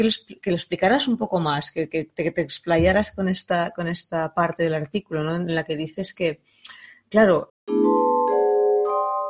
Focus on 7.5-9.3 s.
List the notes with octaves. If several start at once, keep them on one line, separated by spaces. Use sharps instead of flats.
A3 B3 D4 E4 G#4
B4 A5 C6
G#4 C5 D5 F#5
D5 G5 C6 D#6